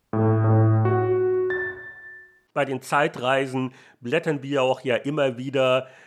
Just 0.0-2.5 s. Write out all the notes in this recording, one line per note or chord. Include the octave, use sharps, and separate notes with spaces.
A2
A2
F#4
A6